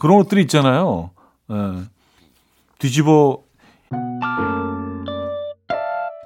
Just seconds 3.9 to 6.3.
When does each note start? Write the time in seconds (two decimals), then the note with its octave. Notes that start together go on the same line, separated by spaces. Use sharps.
3.91 B2 F#5
4.22 A5 D6 F6
4.37 F#2 A3 A#3
5.08 D5
5.70 D5 E5 F5 A5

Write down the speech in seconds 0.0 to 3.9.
그런 옷들이 있잖아요. 네. 뒤집어